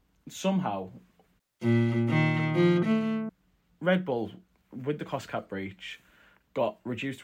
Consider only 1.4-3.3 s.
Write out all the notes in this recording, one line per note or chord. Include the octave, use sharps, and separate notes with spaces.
A#2
D#3
F3
A3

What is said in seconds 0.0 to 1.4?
somehow